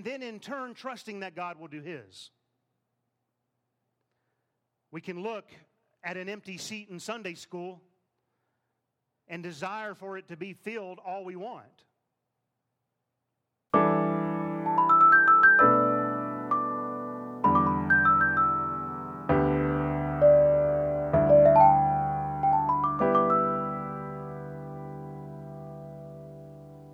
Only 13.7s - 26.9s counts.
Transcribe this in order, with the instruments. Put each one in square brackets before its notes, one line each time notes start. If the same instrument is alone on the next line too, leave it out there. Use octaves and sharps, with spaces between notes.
[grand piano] E3 G3 D4 A4 [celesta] D6
[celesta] A5
B5
E6
E6
G6
E6
G6
[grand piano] B2 A3 D4 B4 D5 [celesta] E6
[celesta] D6
[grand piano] E2 D3 G3 [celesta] B5
[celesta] D6
B5
G6
E6
G6
E6
[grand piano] D2 D3 B3 G4 B4
[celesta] D5
[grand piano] D2 D3 G3 E4 [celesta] E5
[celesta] D5
E5
A5
G5
G5
A5
B5
D6
[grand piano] G3 B3 E4 G4 B4 [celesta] D6
[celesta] D6
E6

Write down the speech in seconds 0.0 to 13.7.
then in turn trusting that God will do His. We can look at an empty seat in Sunday school and desire for it to be filled all we want.